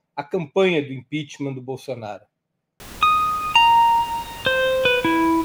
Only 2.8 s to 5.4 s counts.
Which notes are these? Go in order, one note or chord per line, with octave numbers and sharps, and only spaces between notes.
D#6
A#5
C5
B4
E4